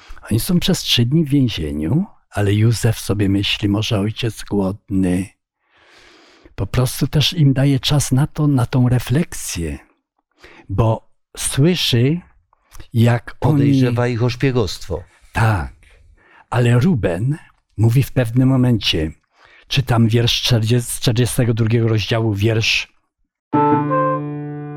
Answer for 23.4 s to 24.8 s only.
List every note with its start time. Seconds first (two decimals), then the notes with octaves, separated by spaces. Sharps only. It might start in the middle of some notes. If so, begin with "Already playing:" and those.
23.53 D3 A4
23.72 D3
23.90 C5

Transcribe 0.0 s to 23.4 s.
Oni są przez trzy dni w więzieniu, ale Józef sobie myśli, może ojciec głodny. Po prostu też im daje czas na to, na tą refleksję, bo słyszy, jak Podejrzewa oni... ich o szpiegostwo. Tak, ale Ruben mówi w pewnym momencie, czytam wiersz 40, 42 rozdziału, wiersz